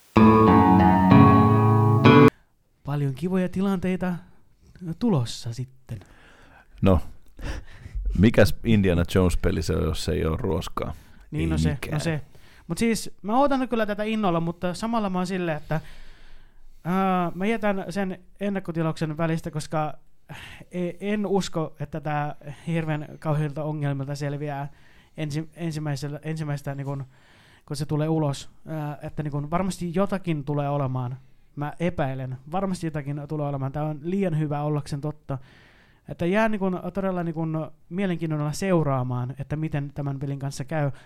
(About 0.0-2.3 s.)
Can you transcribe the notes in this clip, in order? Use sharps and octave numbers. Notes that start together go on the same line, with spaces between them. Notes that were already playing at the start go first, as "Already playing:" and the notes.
A2
F#2
F#2
A2 C#3
B2 D3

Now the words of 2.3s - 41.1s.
paljon kivoja tilanteita tulossa sitten. No, mikäs Indiana Jones-peli se on, jos se ei ole ruoskaa? Niin, ei no, se, no se, Mutta siis mä odotan kyllä tätä innolla, mutta samalla mä oon silleen, että uh, mä jätän sen ennakkotilauksen välistä, koska e, en usko, että tämä hirveän kauheilta ongelmilta selviää ensi, ensimmäisellä, ensimmäistä, niin kun, kun se tulee ulos. Uh, että niin kun varmasti jotakin tulee olemaan. Mä epäilen. Varmasti jotakin tulee olemaan. Tämä on liian hyvä ollakseen totta. Että jää niin kun, todella niin kun, mielenkiinnolla seuraamaan, että miten tämän pelin kanssa käy.